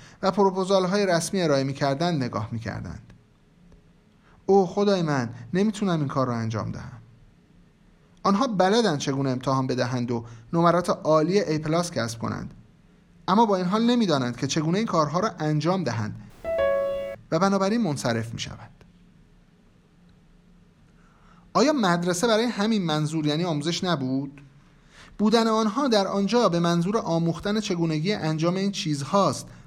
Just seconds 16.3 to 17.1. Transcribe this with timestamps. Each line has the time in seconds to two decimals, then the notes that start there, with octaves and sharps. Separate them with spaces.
16.45 E5
16.58 C#5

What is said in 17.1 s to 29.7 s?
و بنابراین منصرف می شود. آیا مدرسه برای همین منظور یعنی آموزش نبود؟ بودن آنها در آنجا به منظور آموختن چگونگی انجام این چیزهاست